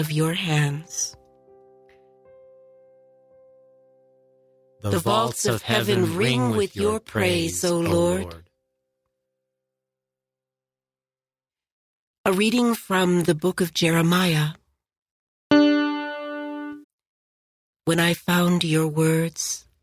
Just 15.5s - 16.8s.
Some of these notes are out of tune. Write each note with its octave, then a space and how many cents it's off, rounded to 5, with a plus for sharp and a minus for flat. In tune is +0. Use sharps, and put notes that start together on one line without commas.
D4 +0 G4 +30